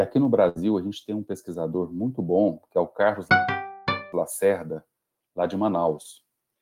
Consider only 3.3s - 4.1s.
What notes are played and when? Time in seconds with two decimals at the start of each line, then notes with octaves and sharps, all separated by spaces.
3.31 F#5
3.48 G4
3.88 D5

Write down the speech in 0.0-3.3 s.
aqui no Brasil, a gente tem um pesquisador muito bom, que é o Carlos